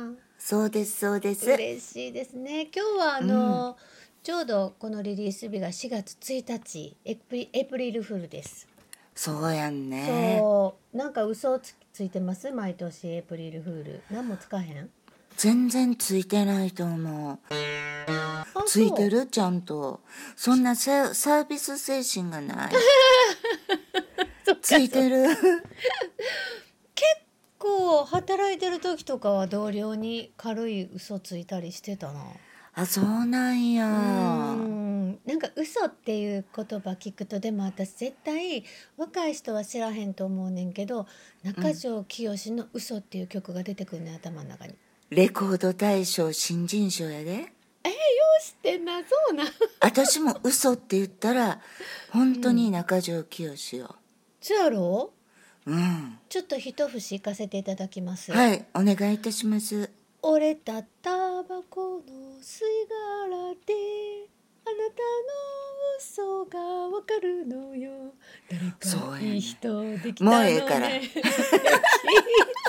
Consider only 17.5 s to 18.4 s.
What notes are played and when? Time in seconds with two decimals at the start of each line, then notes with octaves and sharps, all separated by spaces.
17.51 D3
18.07 D#3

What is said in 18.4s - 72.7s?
あついてる？ちゃんと。そんなササービス精神がない。ついてる？働いてる時とかは同僚に軽い嘘ついたりしてたな。あそうなんや。うん。なんか嘘っていう言葉聞くとでも私絶対若い人は知らへんと思うねんけど中条きよしの「嘘っていう曲が出てくるね頭の中に。レコード大賞新人賞やで。知ってんなそうな。私も嘘って言ったら本当に中条きよしよ。そうやろ？うん。ちょっと一節行かせていただきます。はいお願いいたします。折れたタバコの吸い殻であなたの嘘がわかるのよ。誰かいい人できたのね。もうええから。